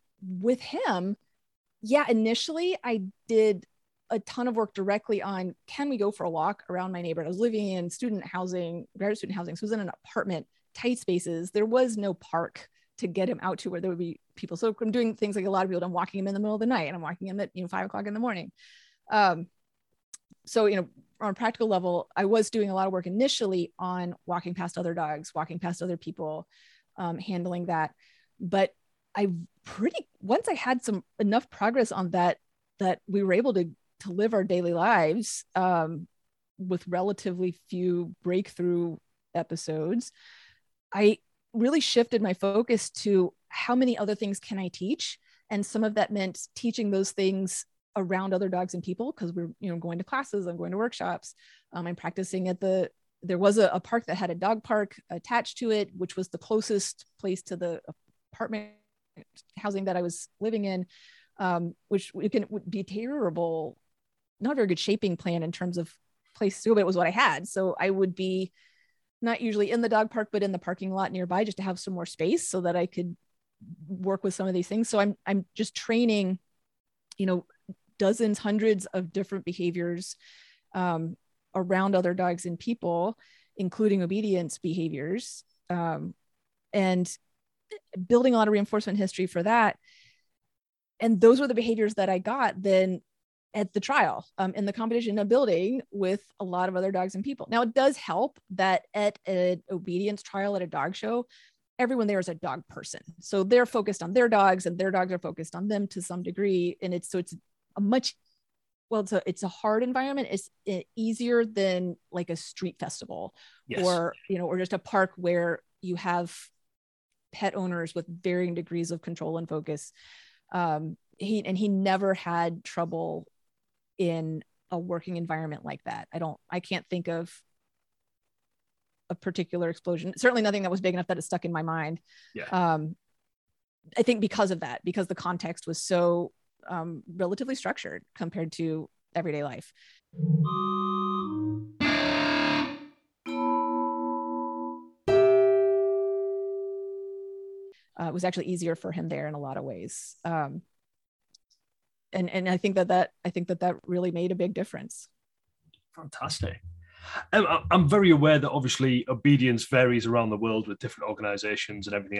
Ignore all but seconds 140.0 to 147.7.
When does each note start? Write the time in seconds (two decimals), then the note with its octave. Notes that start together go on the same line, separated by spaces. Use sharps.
140.15 D3 D#3 F3
140.45 G3 F#4 C6 D6 D#6
141.23 A2 D#4
141.81 D4 E4
143.26 B3 E4 C#5 A5 B5
145.08 G4 E5